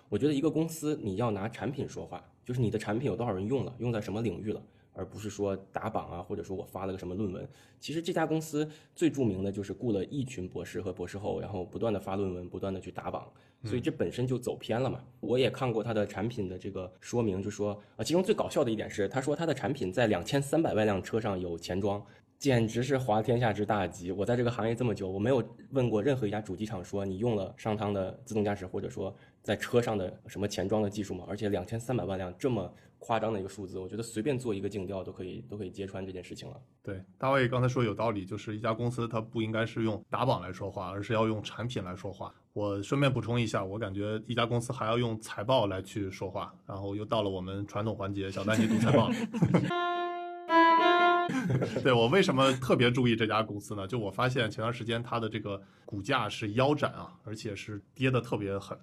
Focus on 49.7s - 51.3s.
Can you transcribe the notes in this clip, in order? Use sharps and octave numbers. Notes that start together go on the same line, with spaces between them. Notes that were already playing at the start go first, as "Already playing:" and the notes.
Already playing: F4
E4
F4